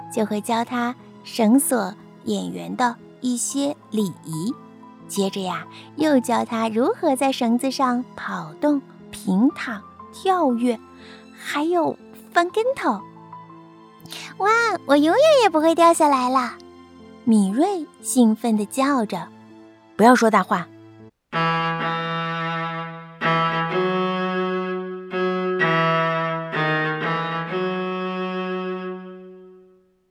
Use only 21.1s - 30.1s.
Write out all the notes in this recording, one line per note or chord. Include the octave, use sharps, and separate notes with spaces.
E3
E3
E3
F#3
F#3
E3
D#3
E3
F#3